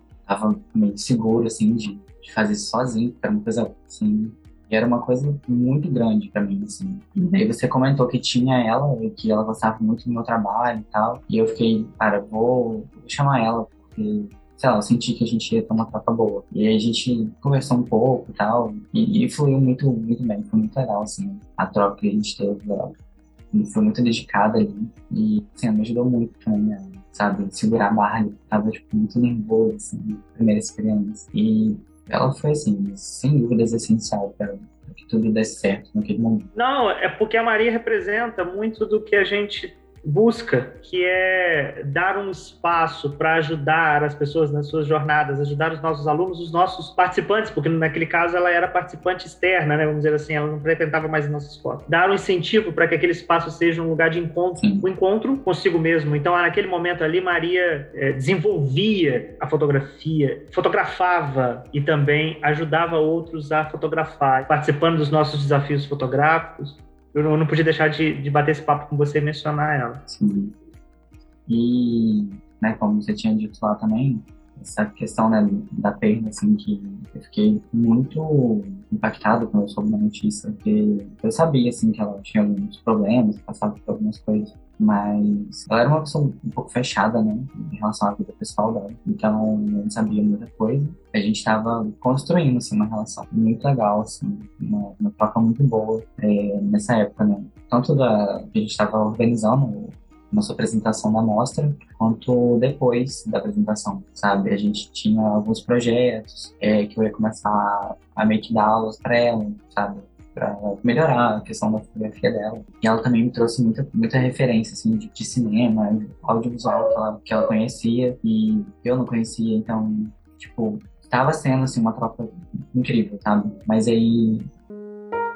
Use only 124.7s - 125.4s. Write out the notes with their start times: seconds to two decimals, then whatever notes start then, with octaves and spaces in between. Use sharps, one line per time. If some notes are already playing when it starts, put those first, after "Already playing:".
Already playing: G#3
125.12 A#4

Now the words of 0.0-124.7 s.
tava meio seguro, assim, de, de fazer sozinho, que era uma coisa assim. E era uma coisa muito grande para mim, assim. E aí você comentou que tinha ela e que ela gostava muito do meu trabalho e tal. E eu fiquei, cara, vou, vou chamar ela, porque sei lá, eu senti que a gente ia ter uma troca boa. E aí a gente conversou um pouco e tal, e, e fluiu muito, muito bem, foi muito legal, assim, a troca que a gente teve e foi muito dedicada ali. E, assim, ela me ajudou muito também, sabe, segurar a barra. Eu tava, tipo, muito nervoso, assim, primeira experiência. E ela foi, assim, sem dúvidas, essencial para que tudo desse certo naquele momento. Não, é porque a Maria representa muito do que a gente busca, que é dar um espaço para ajudar as pessoas nas suas jornadas, ajudar os nossos alunos, os nossos participantes, porque naquele caso ela era participante externa, né, vamos dizer assim, ela não frequentava mais a nossa escola. Dar um incentivo para que aquele espaço seja um lugar de encontro, Sim. um encontro consigo mesmo. Então, naquele momento ali, Maria é, desenvolvia a fotografia, fotografava e também ajudava outros a fotografar, participando dos nossos desafios fotográficos, eu não podia deixar de, de bater esse papo com você e mencionar ela. Sim. E, né, como você tinha dito lá também, essa questão né, da perda, assim, que eu fiquei muito impactado quando eu soube da notícia, porque eu sabia, assim, que ela tinha alguns problemas, passava por algumas coisas, mas ela era uma pessoa um pouco fechada, né, em relação à vida pessoal dela, então não sabia muita coisa. A gente estava construindo, assim, uma relação muito legal, assim, uma, uma troca muito boa é, nessa época, né, tanto da que a gente estava organizando nossa apresentação da mostra, quanto depois da apresentação, sabe? A gente tinha alguns projetos é, que eu ia começar a meio que dar aulas para ela, sabe? Para melhorar a questão da fotografia dela. E ela também me trouxe muita, muita referência, assim, de, de cinema, audiovisual que ela, que ela conhecia e eu não conhecia, então, tipo, estava sendo, assim, uma troca incrível, sabe? Mas aí